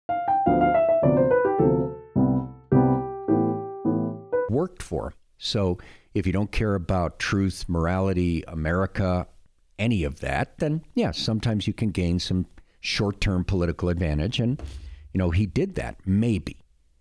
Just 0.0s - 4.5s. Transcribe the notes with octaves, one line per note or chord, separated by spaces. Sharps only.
F5
G5
D2 D3 F3 B3 F5
F5
E5
E5
D2 C3 F3 B3 D5
C5
B4
G4
D2 C3 F3 B3 A4
C2 C3 G3 B3
C2 C3 G3 B3 G4
A2 E3 B3 G4
A2 E3 B3
B4